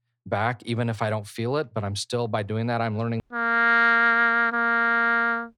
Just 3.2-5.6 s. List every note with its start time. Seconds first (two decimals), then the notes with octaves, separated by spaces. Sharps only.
3.33 A#3
4.52 A#3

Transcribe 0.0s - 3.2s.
back even if i don't feel it but i'm still by doing that i'm learning